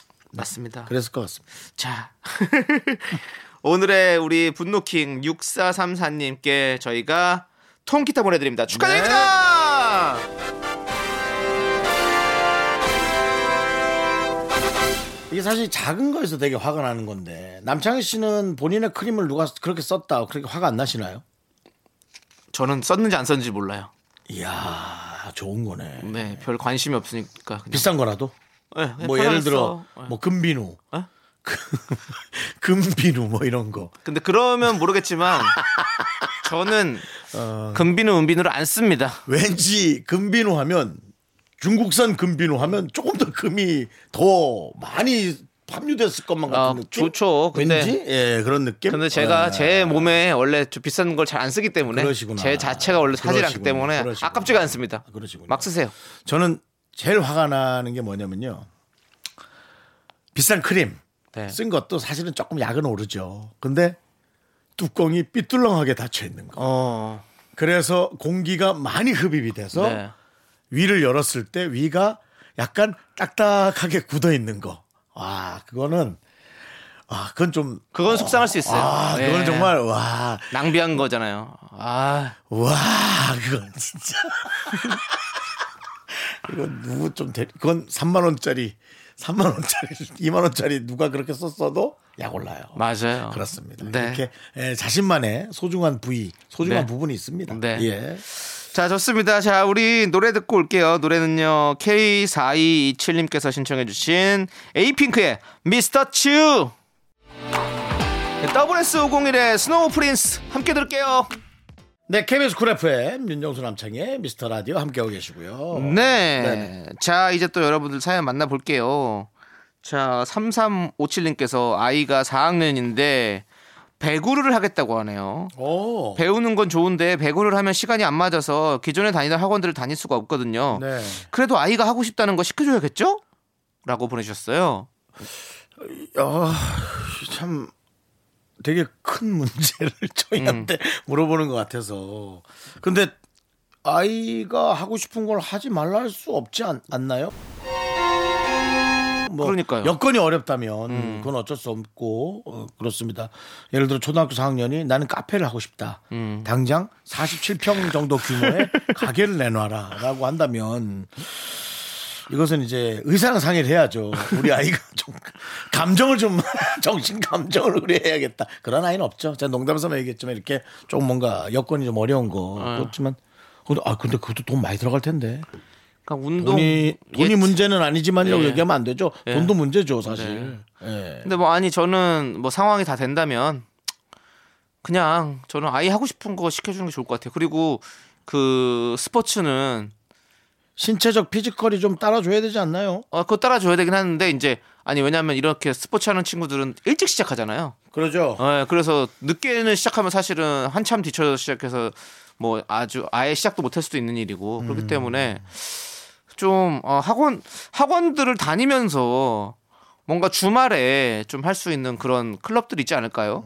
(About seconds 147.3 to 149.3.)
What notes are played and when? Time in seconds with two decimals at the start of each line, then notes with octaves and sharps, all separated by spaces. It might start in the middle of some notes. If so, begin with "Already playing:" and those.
147.64 F#4 C5 A#5
147.96 F4
148.44 C4 G#5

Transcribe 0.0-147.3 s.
맞습니다. 그랬을 것 같습니다. 자. 오늘의 우리 분노킹 6434님께 저희가 통기타 보내드립니다. 축하드립니다! 이게 사실 작은 거에서 되게 화가 나는 건데 남창희 씨는 본인의 크림을 누가 그렇게 썼다 그렇게 화가 안 나시나요? 저는 썼는지 안 썼는지 몰라요. 이야 좋은 거네. 네, 별 관심이 없으니까. 그냥. 비싼 거라도 네, 뭐 예를 들어 써. 네. 뭐 금비누, 어? 금비누 뭐 이런 거. 근데 그러면 모르겠지만 저는 어. 금비누, 은비누를 안 씁니다. 왠지 금비누 하면 중국산 금비누 하면 조금 더 금이 더 많이 함유됐을 것만 같은 아, 느낌. 좋죠. 근데- 왠지 예 그런 느낌. 근데 제가 예. 제 몸에 원래 좀 비싼 걸 잘 안 쓰기 때문에 그러시구나. 제 자체가 원래 사질 않기. 때문에 그러시구나. 아깝지가 않습니다. 그러시군요. 막 쓰세요. 저는 제일 화가 나는 게 뭐냐면요. 비싼 크림 네. 쓴 것도 사실은 조금 약은 오르죠. 근데 뚜껑이 삐뚤렁하게 닫혀 있는 거. 어, 그래서 공기가 많이 흡입이 돼서 네. 위를 열었을 때 위가 약간 딱딱하게 굳어 있는 거. 와, 그거는 아, 그건 좀 그건 속상할 수 있어요. 아, 예. 그건 정말 와, 낭비한 거잖아요. 아, 와, 그건 진짜. 이건 누구 좀 대, 그건 3만 원짜리, 3만 원짜리, 2만 원짜리 누가 그렇게 썼어도 약 올라요. 맞아요. 그렇습니다. 네. 이렇게 에, 자신만의 소중한 부위, 소중한 네. 부분이 있습니다. 네. 예. 자, 좋습니다. 자, 우리 노래 듣고 올게요. 노래는요, K4227님께서 신청해 주신 에이핑크의 미스터 츄! SS501의 Snow Prince 함께 들을게요. 네, KBS 쿨 FM 윤정수 남창희의 미스터 라디오 함께하고 계시고요. 네. 네네. 자, 이제 또 여러분들 사연 만나볼게요. 자, 3357님께서 아이가 4학년인데 배구를 하겠다고 하네요. 오. 배우는 건 좋은데 배구를 하면 시간이 안 맞아서 기존에 다니던 학원들을 다닐 수가 없거든요. 네. 그래도 아이가 하고 싶다는 거 시켜줘야겠죠? 라고 보내주셨어요. 아, 참 되게 큰 문제를 저희한테 음. 물어보는 것 같아서. 근데 아이가 하고 싶은 걸 하지 말라 할 수 없지 않, 않나요?